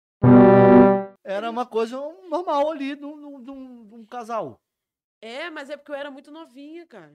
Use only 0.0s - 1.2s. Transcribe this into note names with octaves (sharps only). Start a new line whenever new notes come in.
B2 G3